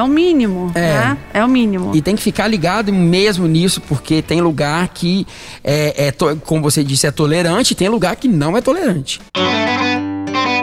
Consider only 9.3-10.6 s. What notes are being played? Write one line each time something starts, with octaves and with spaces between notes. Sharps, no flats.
G2 F#3
B3
A3
G2 B3
C4
B3
G3
G3
C4
B3